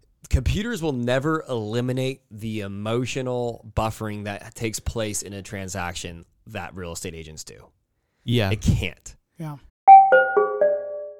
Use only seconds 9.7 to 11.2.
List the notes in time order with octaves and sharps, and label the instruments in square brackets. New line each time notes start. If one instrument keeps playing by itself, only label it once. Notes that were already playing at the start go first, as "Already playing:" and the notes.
[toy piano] G5
C5
G#4
D5